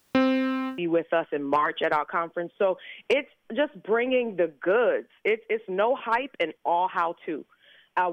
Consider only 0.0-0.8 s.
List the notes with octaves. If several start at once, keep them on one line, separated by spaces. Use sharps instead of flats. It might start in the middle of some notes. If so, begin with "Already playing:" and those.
C4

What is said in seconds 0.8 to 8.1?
be with us in March at our conference. So it's just bringing the goods. It's it's no hype and all how to. Uh,